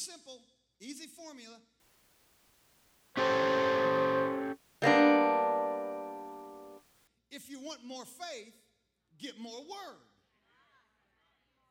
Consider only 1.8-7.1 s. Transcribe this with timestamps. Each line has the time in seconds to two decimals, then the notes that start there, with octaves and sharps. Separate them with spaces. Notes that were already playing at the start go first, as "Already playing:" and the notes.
3.17 C#4 G4 A4 C5
4.82 G3 A#3 B3 D4